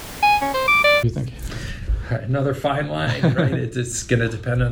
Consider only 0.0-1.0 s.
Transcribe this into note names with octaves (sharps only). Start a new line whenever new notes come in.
G#5
C#4
C5
D6
D5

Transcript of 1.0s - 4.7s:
you think? Another fine line, right? it's going to depend on